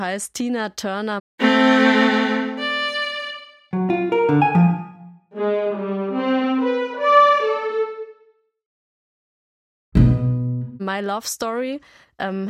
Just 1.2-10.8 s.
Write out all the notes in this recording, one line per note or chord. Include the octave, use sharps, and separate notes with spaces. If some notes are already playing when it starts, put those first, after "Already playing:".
A3 C4
D5
F#3
F4
A#4
D3
G#5
F3
G#3
G3
C4
B4
D5
A4
B2 B3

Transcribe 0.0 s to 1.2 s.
heißt Tina Turner